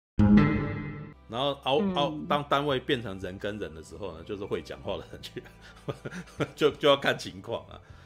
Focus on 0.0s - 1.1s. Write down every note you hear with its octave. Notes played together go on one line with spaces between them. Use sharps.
G#2
D3